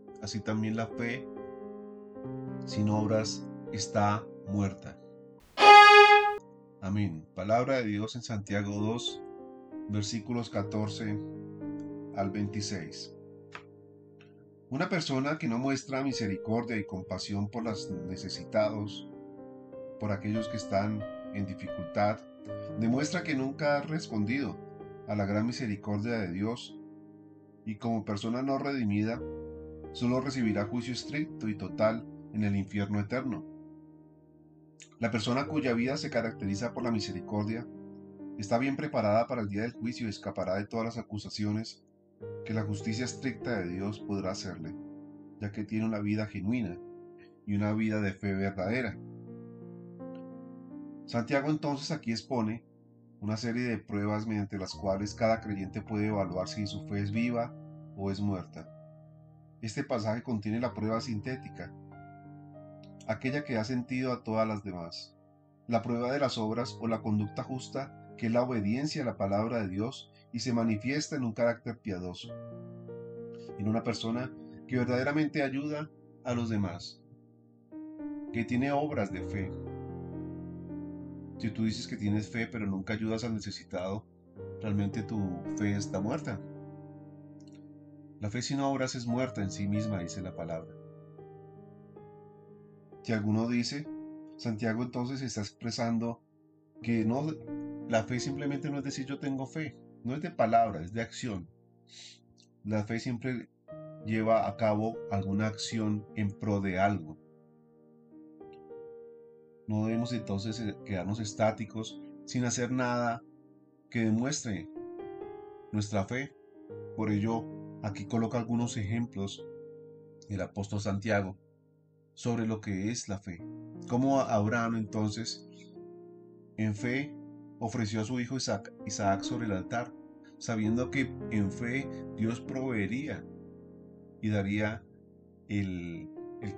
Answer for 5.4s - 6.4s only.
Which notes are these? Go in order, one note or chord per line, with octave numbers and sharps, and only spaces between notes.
G#4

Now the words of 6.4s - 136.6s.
Amén. Palabra de Dios en Santiago 2, versículos 14 al 26. Una persona que no muestra misericordia y compasión por los necesitados, por aquellos que están en dificultad, demuestra que nunca ha respondido a la gran misericordia de Dios y como persona no redimida, solo recibirá juicio estricto y total en el infierno eterno. La persona cuya vida se caracteriza por la misericordia está bien preparada para el día del juicio y escapará de todas las acusaciones que la justicia estricta de Dios podrá hacerle, ya que tiene una vida genuina y una vida de fe verdadera. Santiago entonces aquí expone una serie de pruebas mediante las cuales cada creyente puede evaluar si su fe es viva o es muerta. Este pasaje contiene la prueba sintética, aquella que ha sentido a todas las demás. La prueba de las obras o la conducta justa, que es la obediencia a la palabra de Dios y se manifiesta en un carácter piadoso. En una persona que verdaderamente ayuda a los demás, que tiene obras de fe. Si tú dices que tienes fe pero nunca ayudas al necesitado, realmente tu fe está muerta. La fe sin obras es muerta en sí misma, dice la palabra. Si alguno dice, Santiago entonces está expresando que no, la fe simplemente no es decir yo tengo fe, no es de palabra, es de acción. La fe siempre lleva a cabo alguna acción en pro de algo. No debemos entonces quedarnos estáticos sin hacer nada que demuestre nuestra fe. Por ello, aquí coloca algunos ejemplos el apóstol Santiago sobre lo que es la fe. Como Abraham entonces, en fe, ofreció a su hijo Isaac, Isaac sobre el altar, sabiendo que en fe Dios proveería y daría el, el